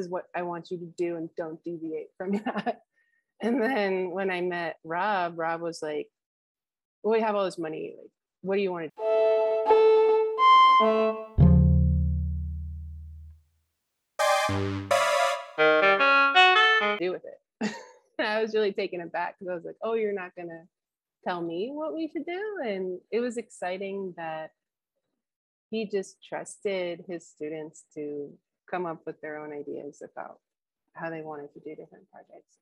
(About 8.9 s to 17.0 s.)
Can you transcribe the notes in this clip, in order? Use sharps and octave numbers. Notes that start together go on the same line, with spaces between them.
A4 E5
A4
C6
A3 E5
D#2 C#3 F3
D5 D#5 G5 G#5 C6 D6
G2
C#5 D5 E5 F5 B5 D#6
D#3
G3
C#4
F#4
A4
G#3